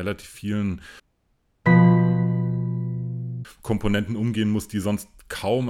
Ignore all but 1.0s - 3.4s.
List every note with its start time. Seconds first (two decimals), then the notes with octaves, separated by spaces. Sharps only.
1.66 B2 F3 B5 B6